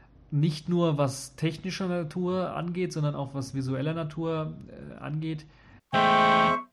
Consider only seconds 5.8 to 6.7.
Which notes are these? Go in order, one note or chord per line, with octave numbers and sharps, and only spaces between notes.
E2 G#3 A3 C5 E5 G5 C#6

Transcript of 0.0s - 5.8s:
Nicht nur was technischer Natur angeht, sondern auch was visueller Natur äh, angeht.